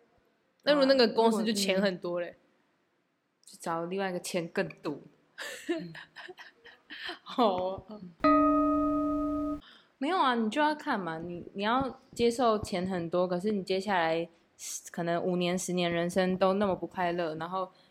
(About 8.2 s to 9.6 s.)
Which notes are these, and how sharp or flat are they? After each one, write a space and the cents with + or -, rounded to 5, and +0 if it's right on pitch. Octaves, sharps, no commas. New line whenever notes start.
D4 +0 D#5 +0 D#6 +10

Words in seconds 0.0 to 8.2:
那如果那个公司就钱很多嘞，去找另外一个钱更多。哦，